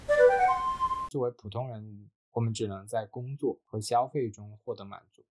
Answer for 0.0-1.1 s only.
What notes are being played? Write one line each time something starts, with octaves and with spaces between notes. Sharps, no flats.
D5
B4
G5
F#5
C6